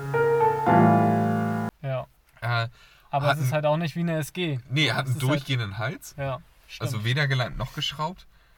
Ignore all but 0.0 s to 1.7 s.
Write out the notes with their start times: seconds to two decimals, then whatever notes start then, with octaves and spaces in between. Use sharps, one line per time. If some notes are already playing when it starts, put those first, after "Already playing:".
Already playing: C#3
0.14 A#4
0.40 A4
0.66 A2 E3 G3 F4